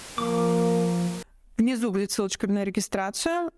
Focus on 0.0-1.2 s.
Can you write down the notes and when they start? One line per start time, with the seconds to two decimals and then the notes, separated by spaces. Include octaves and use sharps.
0.18 F3 A#3 D6